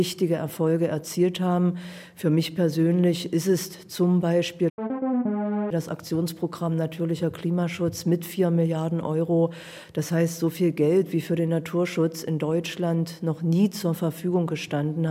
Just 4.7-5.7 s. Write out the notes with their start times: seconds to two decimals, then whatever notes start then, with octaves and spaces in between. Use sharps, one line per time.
4.78 A3
4.90 C4
5.02 C4
5.13 B3
5.25 G#3